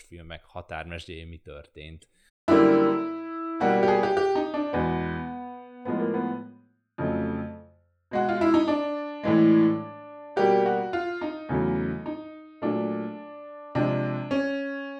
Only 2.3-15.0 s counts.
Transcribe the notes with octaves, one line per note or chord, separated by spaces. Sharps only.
F#2 D3 G3 A#3 E4
B2 G3 A#3 F#4
G4
G#4
G4
G4
D#4
D4
E2 B2 G#3 B3
A2 F3 G#3 B3
A#3
B3
F2 C#3 F#3 A3
B2 G#3 F#4
F4
E4
D#4
D4
A2 E3 G#3
B2 G3 A#3 G4
F#4
F4
D#4
E2 C#3 F#3 A3
D#4
A#2 F#3 A3 D4
C3 F3 G#3 D4
C#4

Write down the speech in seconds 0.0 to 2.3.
filmek határmesdjén mi történt.